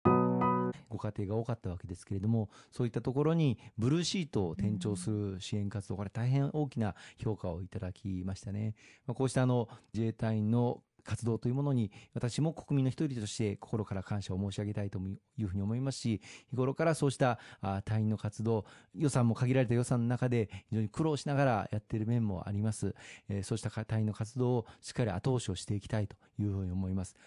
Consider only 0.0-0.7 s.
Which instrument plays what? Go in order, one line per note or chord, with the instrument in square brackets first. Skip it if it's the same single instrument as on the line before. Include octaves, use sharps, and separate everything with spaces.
[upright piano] B2 F#3 B3 B5 D#6
B5 D#6